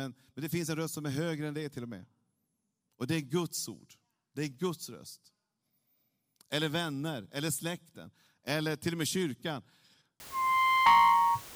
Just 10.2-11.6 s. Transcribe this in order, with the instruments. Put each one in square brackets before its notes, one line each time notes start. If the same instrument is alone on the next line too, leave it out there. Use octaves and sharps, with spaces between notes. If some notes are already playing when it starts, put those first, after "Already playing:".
[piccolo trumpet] C6
[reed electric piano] A#5 C#6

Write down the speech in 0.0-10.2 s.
Men, men det finns en röst som är högre än det till och med. Och det är Guds ord. Det är Guds röst. Eller vänner, eller släkten, eller till och med kyrkan.